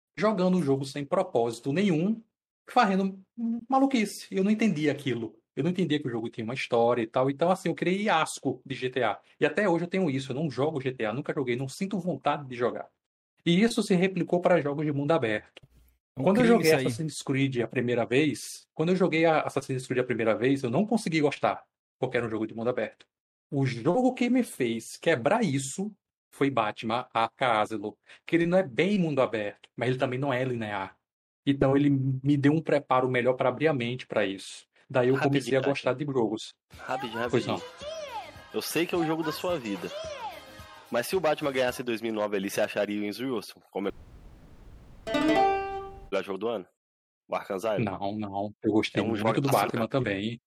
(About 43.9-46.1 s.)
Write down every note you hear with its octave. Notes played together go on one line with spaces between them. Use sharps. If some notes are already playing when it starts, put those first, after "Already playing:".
A3
D4
D#4
A3
G4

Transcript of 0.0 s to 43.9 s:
jogando o jogo sem propósito nenhum, fazendo maluquice. Eu não entendia aquilo. Eu não entendia que o jogo tinha uma história e tal. Então, assim, eu criei asco de GTA. E até hoje eu tenho isso. Eu não jogo GTA, nunca joguei, não sinto vontade de jogar. E isso se replicou para jogos de mundo aberto. Quando eu joguei Assassin's Creed a primeira vez, quando eu joguei Assassin's Creed a primeira vez, eu não consegui gostar, porque era um jogo de mundo aberto. O jogo que me fez quebrar isso foi Batman Arkham Asylum, que ele não é bem mundo aberto, mas ele também não é linear. Então ele me deu um preparo melhor para abrir a mente para isso. Daí eu comecei a gostar de jogos. Rapidinho, rapidinho. Pois não. Eu sei que é o jogo da sua vida. Mas se o Batman ganhasse em 2009 ali, você acharia o Enzo Wilson como o